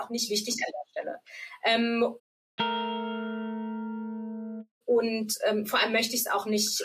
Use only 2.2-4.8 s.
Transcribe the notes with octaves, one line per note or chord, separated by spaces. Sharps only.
A3 A#4